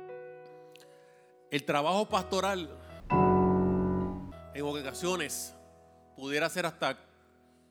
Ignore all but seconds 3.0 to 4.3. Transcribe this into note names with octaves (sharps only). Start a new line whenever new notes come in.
F#1 F#3 D4 F#5 B5 E7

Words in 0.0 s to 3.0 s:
El trabajo pastoral